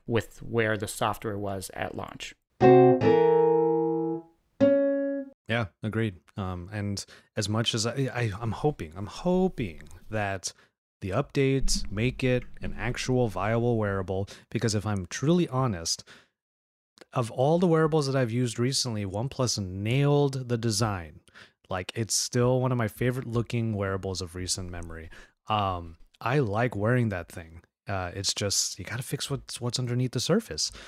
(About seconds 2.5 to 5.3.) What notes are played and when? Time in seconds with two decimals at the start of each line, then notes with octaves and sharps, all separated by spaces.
2.60 C3 F#4 C5
3.01 E3 A4 A#4
4.60 C#4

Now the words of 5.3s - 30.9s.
Yeah, agreed. Um, and as much as I, I, I'm hoping, I'm hoping that the updates make it an actual viable wearable. Because if I'm truly honest, of all the wearables that I've used recently, OnePlus nailed the design. Like it's still one of my favorite looking wearables of recent memory. Um, I like wearing that thing. Uh, it's just you got to fix what's what's underneath the surface,